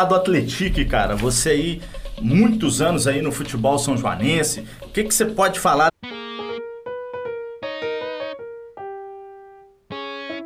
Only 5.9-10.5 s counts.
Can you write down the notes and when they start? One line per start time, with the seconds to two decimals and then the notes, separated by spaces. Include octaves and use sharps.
6.03 B3
6.10 A#3 G#4
6.39 G#4
6.49 A#4
6.86 B4
7.13 B4
7.25 A#4
7.63 D#4 C#5
7.82 A#4
8.01 B4
8.20 C#5
8.39 A#4
8.77 G4
9.92 C#4 G#4
10.29 E4